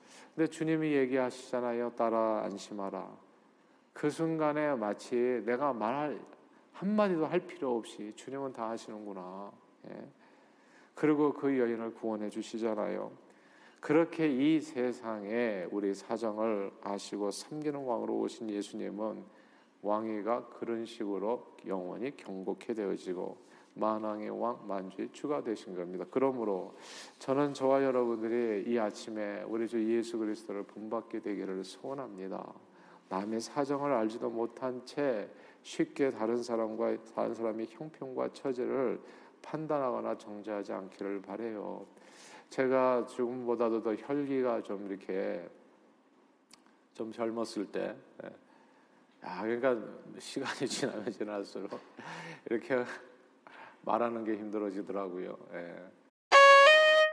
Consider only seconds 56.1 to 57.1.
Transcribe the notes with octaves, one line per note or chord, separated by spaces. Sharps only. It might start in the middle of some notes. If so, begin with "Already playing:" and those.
C#5
D#5